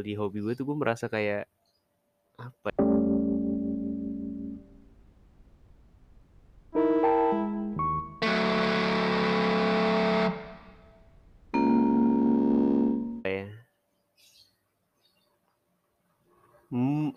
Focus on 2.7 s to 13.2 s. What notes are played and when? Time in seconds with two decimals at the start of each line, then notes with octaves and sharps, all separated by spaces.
2.79 E2 G3 A3 C#4 G4 D5
6.75 D#4 E4 A#4
7.03 A#4 G5 A5
7.32 G#3
7.76 D#2 C#6
8.22 F#3 A3
11.54 C#2 A#3